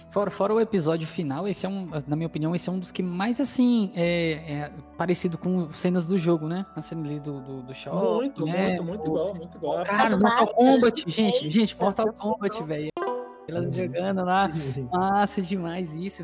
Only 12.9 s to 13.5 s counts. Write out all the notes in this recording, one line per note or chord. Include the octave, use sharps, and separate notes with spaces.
F4
G4
B3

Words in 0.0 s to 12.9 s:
Fora, fora o episódio final, esse é um, na minha opinião, esse é um dos que mais, assim, é, é parecido com cenas do jogo, né? A cena ali do, do, do shopping. muito, né? muito, muito igual, muito igual. Cara, Mortal Kombat, gente. gente, gente, Mortal Kombat, velho.